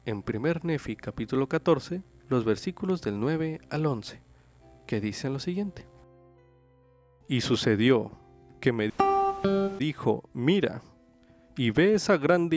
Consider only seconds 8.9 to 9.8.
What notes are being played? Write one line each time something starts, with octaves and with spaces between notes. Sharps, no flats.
G4
G3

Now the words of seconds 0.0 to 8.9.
en 1 Nefi capítulo 14 los versículos del 9 al 11, que dicen lo siguiente. Y sucedió que me